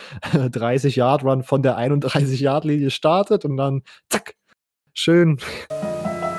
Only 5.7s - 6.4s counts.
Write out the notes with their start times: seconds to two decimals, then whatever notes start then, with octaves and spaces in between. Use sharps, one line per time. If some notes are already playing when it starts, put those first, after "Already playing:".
Already playing: D3 D#5
5.82 F2 D#5
6.05 F2 E5
6.22 E5